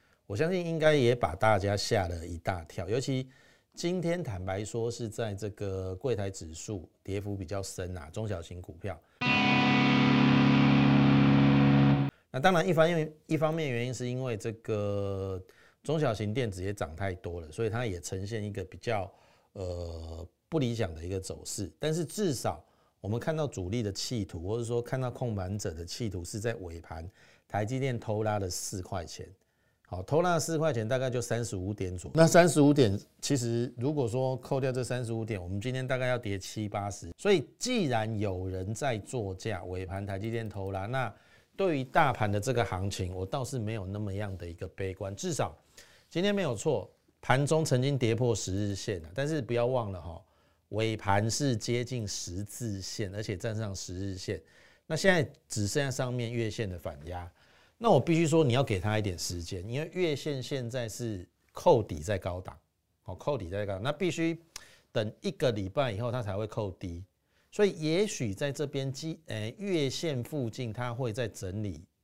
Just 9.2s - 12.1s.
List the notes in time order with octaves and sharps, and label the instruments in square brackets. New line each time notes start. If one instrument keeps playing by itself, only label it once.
[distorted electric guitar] C#2 B3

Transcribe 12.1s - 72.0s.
那当然一方面一方面原因是因为这个中小型电子也涨太多了，所以它也呈现一个比较呃不理想的一个走势。但是至少我们看到主力的企图，或者说看到控盘者的企图是在尾盘台积电偷拉了四块钱。好，偷那四块钱大概就三十五点左右。那三十五点，其实如果说扣掉这三十五点，我们今天大概要跌七八十。所以既然有人在做价，尾盘台积电偷拉，那对于大盘的这个行情，我倒是没有那么样的一个悲观。至少今天没有错，盘中曾经跌破十日线了，但是不要忘了哈，尾盘是接近十字线，而且站上十日线。那现在只剩下上面月线的反压。那我必须说，你要给他一点时间，因为月线现在是扣底在高档，哦，扣底在高，那必须等一个礼拜以后它才会扣低，所以也许在这边基呃月线附近，它会再整理